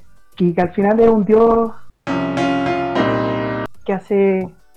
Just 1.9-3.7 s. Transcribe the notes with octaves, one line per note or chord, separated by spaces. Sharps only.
C2 C3 F3 C#4
C#4 F4
C#4 F4
C2 A#2 G3 C4 D#4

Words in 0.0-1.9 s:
que, que al final es un Dios